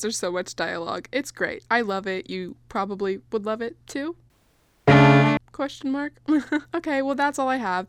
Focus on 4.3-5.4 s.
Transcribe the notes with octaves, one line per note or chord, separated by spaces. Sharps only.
C#3 A3 D4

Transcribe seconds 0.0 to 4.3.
there's so much dialogue. It's great. I love it. You probably would love it too.